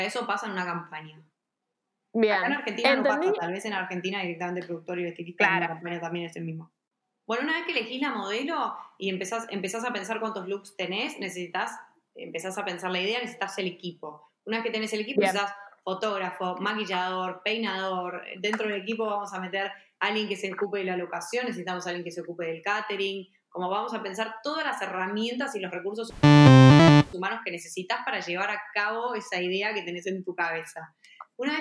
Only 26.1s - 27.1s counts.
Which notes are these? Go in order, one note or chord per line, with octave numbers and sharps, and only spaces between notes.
D3
C3
D3
E3
D3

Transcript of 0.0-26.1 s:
eso pasa en una campaña. Bien. Acá en Argentina Entendí. no pasa, tal vez en Argentina directamente el productor y el estilista Claro. en la campaña también es el mismo. Bueno, una vez que elegís la modelo y empezás, empezás a pensar cuántos looks tenés, necesitas, empezás a pensar la idea, necesitas el equipo. Una vez que tenés el equipo, necesitas fotógrafo, maquillador, peinador. Dentro del equipo vamos a meter a alguien que se ocupe de la locación, necesitamos a alguien que se ocupe del catering. Como vamos a pensar todas las herramientas y los recursos